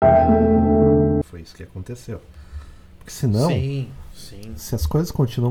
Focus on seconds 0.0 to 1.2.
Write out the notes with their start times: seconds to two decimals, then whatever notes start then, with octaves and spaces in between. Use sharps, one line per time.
0.02 E1 E5 G5
0.28 A3
0.56 D2
0.81 D3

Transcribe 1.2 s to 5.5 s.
foi isso que aconteceu. Porque senão, Sim, sim. se as coisas continuam